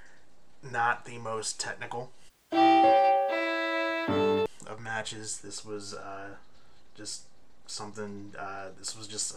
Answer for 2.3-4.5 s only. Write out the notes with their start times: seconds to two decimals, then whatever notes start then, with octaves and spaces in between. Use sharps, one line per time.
2.52 E4 G4 G5
2.83 C#5
3.29 E4
4.08 G2 A4